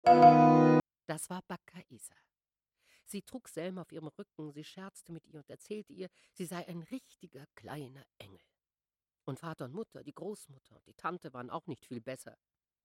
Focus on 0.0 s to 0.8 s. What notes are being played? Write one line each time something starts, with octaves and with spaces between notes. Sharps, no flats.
D#3 B3 F4 B4 D#5 F5
F5